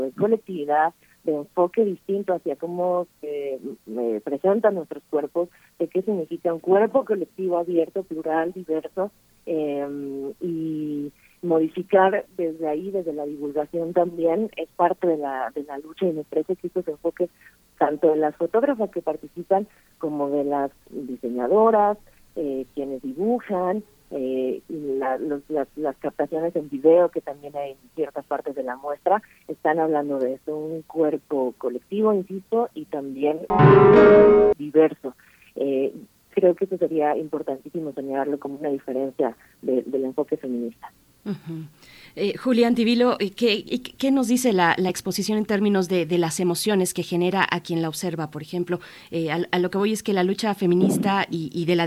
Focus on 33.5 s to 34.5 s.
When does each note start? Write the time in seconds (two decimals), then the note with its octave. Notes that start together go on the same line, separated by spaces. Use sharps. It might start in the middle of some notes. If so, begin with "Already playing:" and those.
Already playing: F#3 G#3
33.59 D3 G3
33.77 G3
33.93 A#3 D#4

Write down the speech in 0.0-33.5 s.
colectividad, de enfoque distinto hacia cómo se eh, presentan nuestros cuerpos, de qué significa un cuerpo colectivo abierto, plural, diverso, eh, y modificar desde ahí, desde la divulgación también, es parte de la, de la lucha y me parece que estos enfoques, tanto de las fotógrafas que participan como de las diseñadoras, eh, quienes dibujan, eh, la, los, las, las, captaciones en video que también hay en ciertas partes de la muestra están hablando de eso, un cuerpo colectivo, insisto, y también